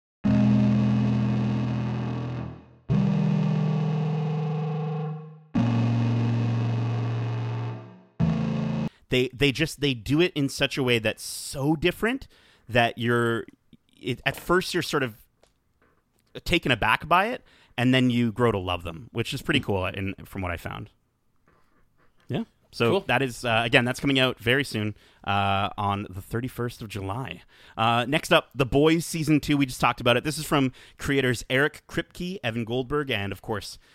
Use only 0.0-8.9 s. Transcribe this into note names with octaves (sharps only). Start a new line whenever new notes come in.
E2 B2 G#3 C4
C3 D#3 G3
A#2 F#3 A#3 C#4
E2 C#3 E3 A3